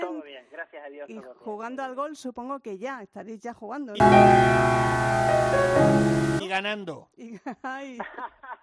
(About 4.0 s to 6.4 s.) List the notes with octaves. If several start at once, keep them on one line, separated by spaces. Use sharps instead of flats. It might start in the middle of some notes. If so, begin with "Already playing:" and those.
Already playing: C#2 B2 E5 G#5
D#5 G5
D#5
C#5
C#2 C#3 E3 D#5